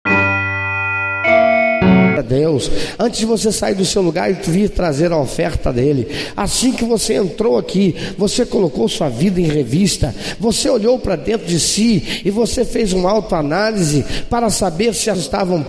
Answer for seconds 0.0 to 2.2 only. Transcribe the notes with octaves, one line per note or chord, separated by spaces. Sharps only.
G2 G3 F6 B6 D#7
A#3 E4 C#7
A2 C3 F#3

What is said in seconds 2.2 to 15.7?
a Deus, antes de você sair do seu lugar e vir trazer a oferta dele, assim que você entrou aqui, você colocou sua vida em revista, você olhou para dentro de si e você fez uma autoanálise para saber se estavam